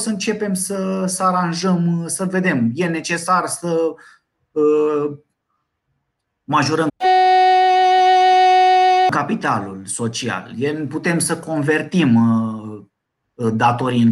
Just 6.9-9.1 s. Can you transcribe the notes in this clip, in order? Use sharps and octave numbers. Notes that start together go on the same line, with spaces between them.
F#4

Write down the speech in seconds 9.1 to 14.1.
capitalul social, e, putem să convertim uh, datorii în